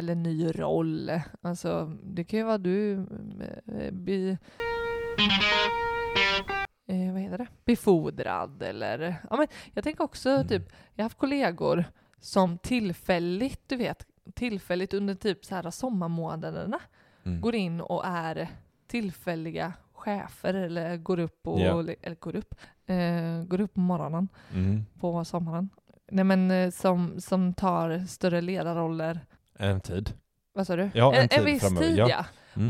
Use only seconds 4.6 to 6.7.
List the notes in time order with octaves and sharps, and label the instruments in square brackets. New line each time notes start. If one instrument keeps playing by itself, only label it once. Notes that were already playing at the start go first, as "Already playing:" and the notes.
Already playing: [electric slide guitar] A#4
[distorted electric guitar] G#3
G3
G#3
[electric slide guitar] A#4
[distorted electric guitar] G3
[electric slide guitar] G4